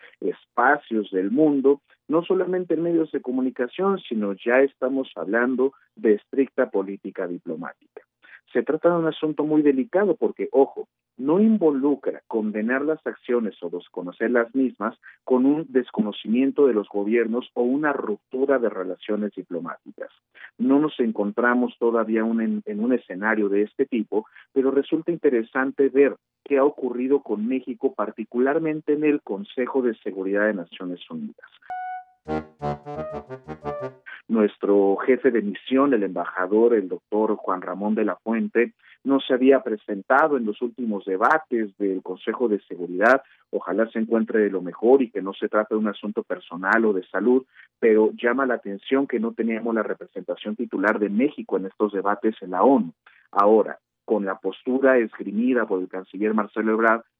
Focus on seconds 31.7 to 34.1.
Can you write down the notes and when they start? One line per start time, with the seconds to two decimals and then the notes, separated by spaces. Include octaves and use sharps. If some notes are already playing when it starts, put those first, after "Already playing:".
Already playing: F#5
32.28 D#2 D#3
32.61 D2 D3
32.85 D3
32.95 D#2 D#3 D#5
33.12 D2 D3
33.29 C3
33.47 D#2 D#3
33.63 D2 D3 D5
33.81 C3